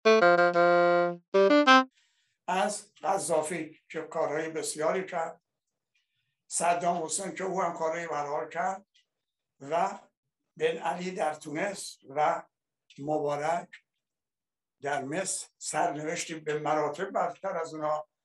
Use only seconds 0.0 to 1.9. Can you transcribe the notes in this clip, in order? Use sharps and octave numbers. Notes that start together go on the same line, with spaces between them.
A3
F3
F3
F3
G3
D4
C4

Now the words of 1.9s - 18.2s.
از قذافی که کارهای بسیاری کرد صدام حسین که او هم کارهای برحال کرد و بن علی در تونس و مبارک در مصر سرنوشتی به مراتب برتر از اونا